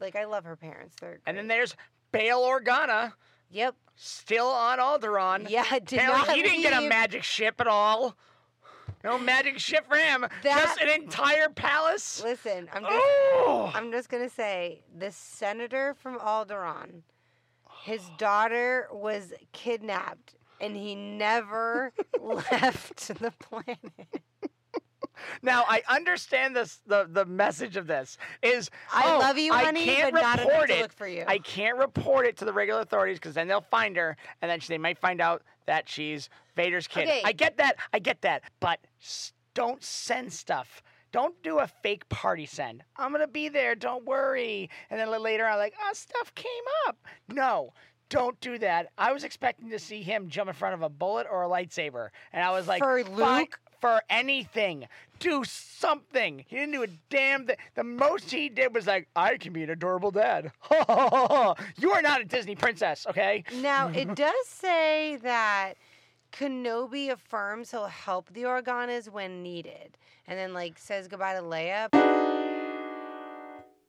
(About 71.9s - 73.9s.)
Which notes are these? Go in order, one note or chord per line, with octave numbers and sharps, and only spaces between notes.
D4 D#4 F#4 G#4 B4